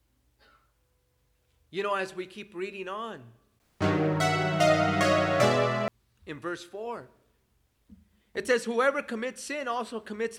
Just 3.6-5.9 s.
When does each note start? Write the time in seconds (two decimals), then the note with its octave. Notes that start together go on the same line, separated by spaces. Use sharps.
3.81 G2 D#3 F#3
4.20 E5 F#5
4.60 D#5 F5
5.01 C#5 D#5
5.40 B2 G#3 D5 E5